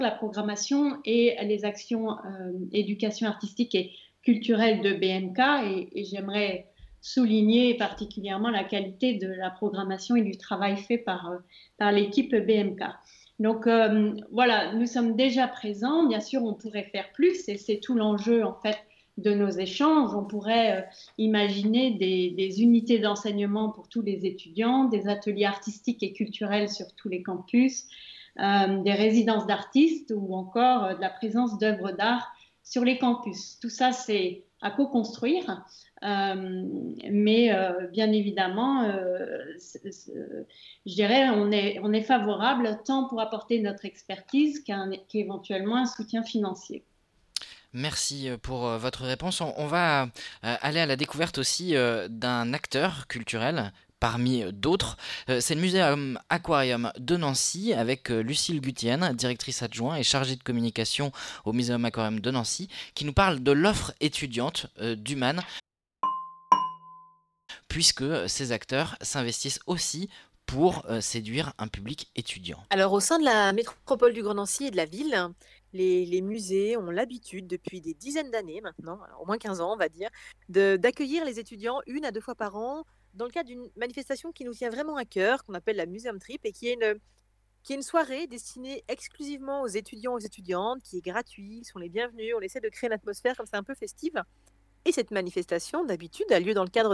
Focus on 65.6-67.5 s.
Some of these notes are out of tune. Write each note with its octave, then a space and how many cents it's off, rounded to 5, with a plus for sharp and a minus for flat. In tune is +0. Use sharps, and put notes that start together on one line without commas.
C6 +0
C6 -45